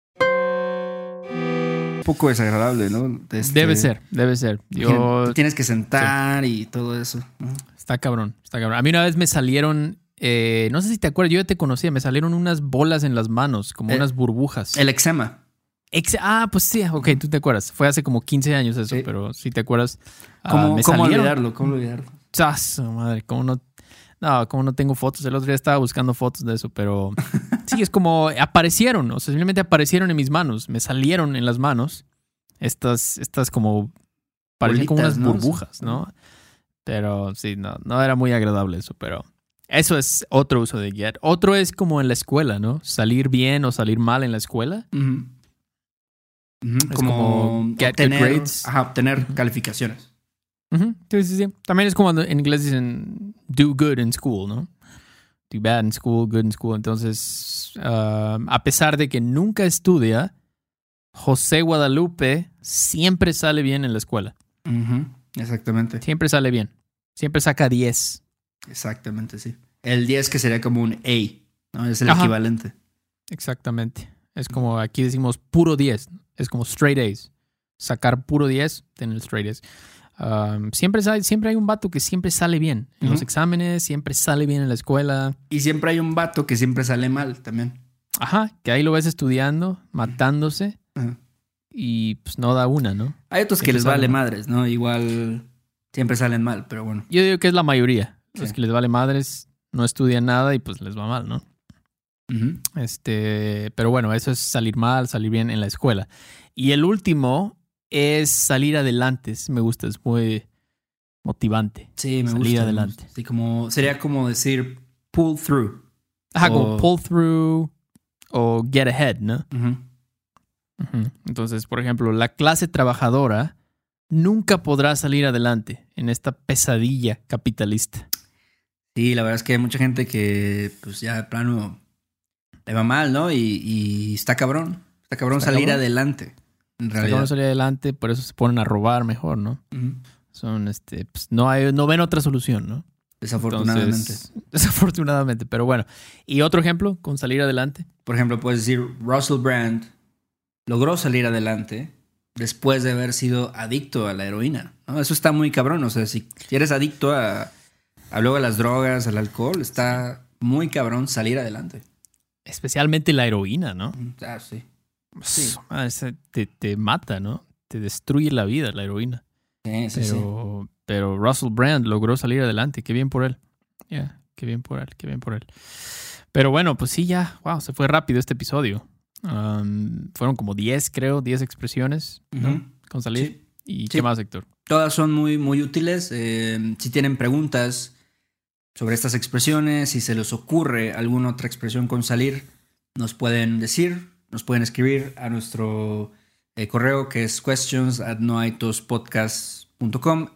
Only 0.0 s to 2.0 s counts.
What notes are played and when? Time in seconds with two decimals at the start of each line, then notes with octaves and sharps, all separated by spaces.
0.20 F#3 C5
1.27 E3 B3 G4